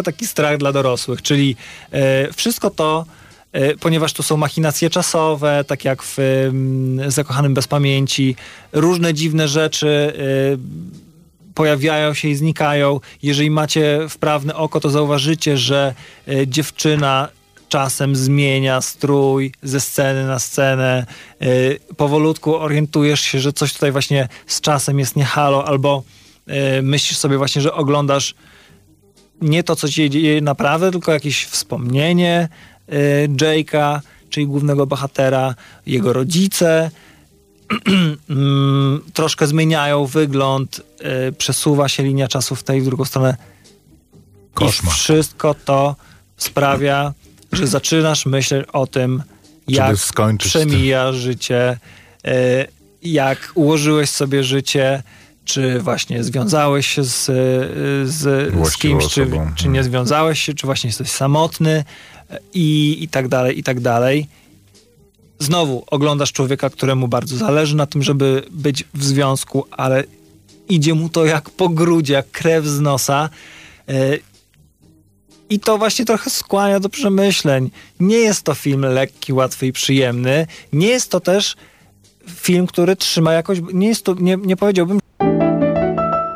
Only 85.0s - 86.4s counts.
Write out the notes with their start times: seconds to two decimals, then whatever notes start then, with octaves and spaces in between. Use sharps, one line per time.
85.20 E3 A3 D4 G4 G5
85.40 E4 E5
85.61 D4 D5
85.76 E5
85.82 F#4 F#5
85.97 E5 E6
86.12 E5 E6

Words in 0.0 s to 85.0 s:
taki strach dla dorosłych, czyli e, wszystko to, ponieważ tu są machinacje czasowe, tak jak w em, Zakochanym bez pamięci, różne dziwne rzeczy e, pojawiają się i znikają. Jeżeli macie wprawne oko, to zauważycie, że e, dziewczyna czasem zmienia strój ze sceny na scenę. E, powolutku orientujesz się, że coś tutaj właśnie z czasem jest nie halo, albo e, myślisz sobie właśnie, że oglądasz nie to, co się dzieje naprawdę, tylko jakieś wspomnienie e, Jake'a, czyli głównego bohatera, jego rodzice. Mm, troszkę zmieniają wygląd, e, przesuwa się linia czasu w tej i w drugą stronę. Koszmar. I wszystko to sprawia, że zaczynasz myśleć o tym, jak przemija życie, e, jak ułożyłeś sobie życie, czy właśnie związałeś się z, z, z kimś, czy, czy nie związałeś się, czy właśnie jesteś samotny i, i tak dalej, i tak dalej. Znowu oglądasz człowieka, któremu bardzo zależy na tym, żeby być w związku, ale idzie mu to jak po grudzie, jak krew z nosa. E, I to właśnie trochę skłania do przemyśleń. Nie jest to film lekki, łatwy i przyjemny. Nie jest to też film, który trzyma jakoś. Nie, jest to, nie, nie powiedziałbym,